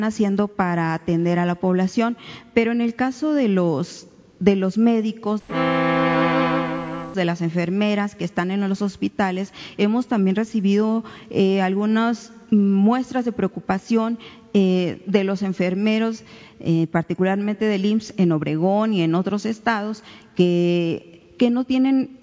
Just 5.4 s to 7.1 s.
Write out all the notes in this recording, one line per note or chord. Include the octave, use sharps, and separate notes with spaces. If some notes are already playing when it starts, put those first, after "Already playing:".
E3 C4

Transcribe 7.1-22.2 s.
de las enfermeras que están en los hospitales, hemos también recibido eh, algunas muestras de preocupación eh, de los enfermeros, eh, particularmente del IMSS en Obregón y en otros estados, que que no tienen